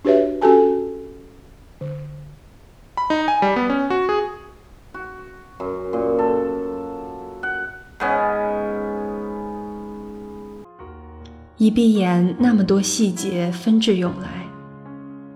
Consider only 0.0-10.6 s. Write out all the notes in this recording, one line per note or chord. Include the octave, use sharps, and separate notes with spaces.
D4 F#4 G4 B4 C#5 E5
C#4 F#4 G4 A4 G#5 A5
D3
B5
D#4
G#5
G3
B3
C#4
F#4
G#4
F#4
F#2
A#2
A4
F#5
G#2 B3 C#4